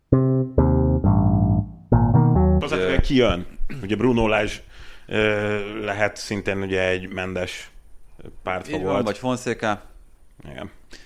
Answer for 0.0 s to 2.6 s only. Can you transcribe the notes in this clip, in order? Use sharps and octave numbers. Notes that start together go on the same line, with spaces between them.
C3
D#2 C3
A1 G2
G#1 A#2
B2 D#3 A3 A#3
D#2 F#3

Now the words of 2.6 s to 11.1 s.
Hogy, ö, Hozzá, ki jön? Ugye Bruno Lázs lehet szintén ugye egy mendes pártfa így van, vagy Fonseca, Igen.